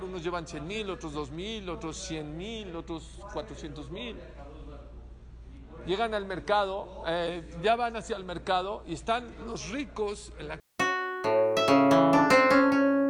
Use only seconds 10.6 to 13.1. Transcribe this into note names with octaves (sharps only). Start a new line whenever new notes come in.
F#4
A2
E5
C#3
E3
D4
C4
C#4
C#4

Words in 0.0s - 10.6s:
Unos llevan 100 mil, otros 2 mil, otros 100 mil, otros 400 mil. Llegan al mercado, eh, ya van hacia el mercado y están los ricos en la